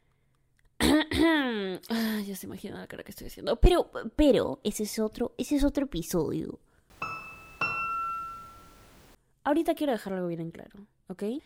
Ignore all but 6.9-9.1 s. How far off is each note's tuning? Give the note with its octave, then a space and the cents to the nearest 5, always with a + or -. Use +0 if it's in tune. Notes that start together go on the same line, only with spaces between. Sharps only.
E6 -5
E6 +40